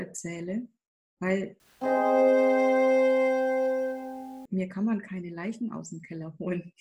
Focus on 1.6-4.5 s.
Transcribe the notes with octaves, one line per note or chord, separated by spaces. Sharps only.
C4 G#4 C5 D#5